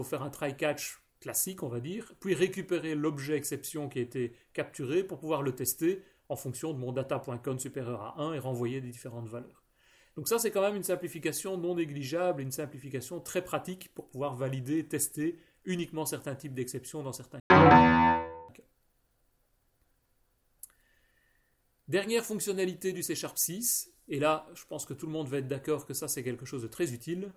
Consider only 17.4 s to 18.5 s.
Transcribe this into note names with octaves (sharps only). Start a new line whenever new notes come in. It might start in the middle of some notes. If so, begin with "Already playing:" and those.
F#2
D#3
E3
D3
E2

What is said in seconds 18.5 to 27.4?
cas. Dernière fonctionnalité du C Sharp 6, et là, je pense que tout le monde va être d'accord que ça, c'est quelque chose de très utile,